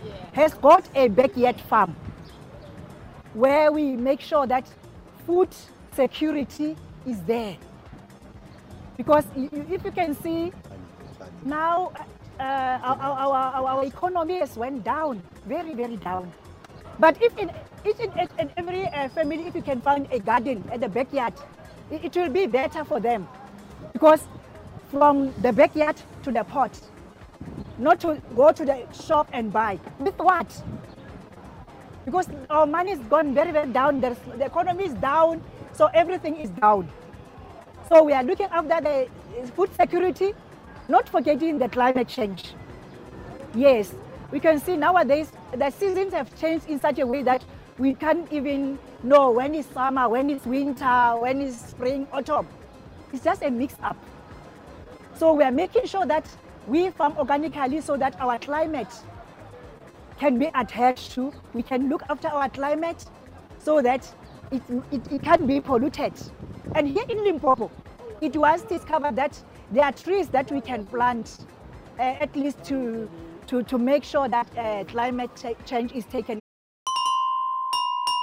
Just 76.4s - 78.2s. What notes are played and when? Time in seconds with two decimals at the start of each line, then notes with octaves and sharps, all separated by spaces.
76.87 C6
76.96 B5
77.06 C6
77.73 B5
78.07 B5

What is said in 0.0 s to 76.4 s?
has got a backyard farm where we make sure that food security is there. Because if you can see now uh, our, our, our, economy has went down, very, very down. But if in each and every uh, family, if you can find a garden at the backyard, it, it will be better for them. Because from the backyard to the pot, not to go to the shop and buy. With what? Because our money is gone very, very down. There's, the economy is down, so everything is down. So we are looking after the food security, not forgetting the climate change. Yes, we can see nowadays the seasons have changed in such a way that we can't even know when is summer, when is winter, when is spring, autumn. It's just a mix up. So we are making sure that we farm organically so that our climate can be adhered to. We can look after our climate so that it, it, it can be polluted. And here in Limpopo, it was discovered that there are trees that we can plant uh, at least to, to, to make sure that uh, climate change is taken